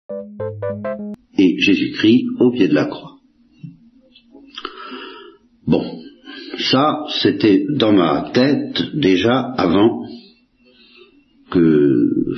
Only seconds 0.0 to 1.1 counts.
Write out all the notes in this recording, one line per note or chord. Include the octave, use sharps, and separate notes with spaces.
G#3 B4 D5
G#2 A4 C5
B4 D5
G#3
C5 E5
G#3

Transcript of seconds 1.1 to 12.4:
et Jésus-Christ au pied de la croix. Bon, ça, c'était dans ma tête déjà avant que